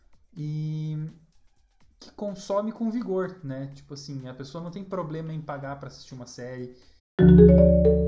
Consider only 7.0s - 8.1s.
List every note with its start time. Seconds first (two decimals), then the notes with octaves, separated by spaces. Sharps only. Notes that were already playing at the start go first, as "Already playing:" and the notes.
7.19 D2 D3 F3 F#4
7.29 F#4
7.38 G#4
7.49 C#5
7.58 D5
7.85 A4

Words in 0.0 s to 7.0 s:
e que consome com vigor, né? Tipo assim, a pessoa não tem problema em pagar para assistir uma série,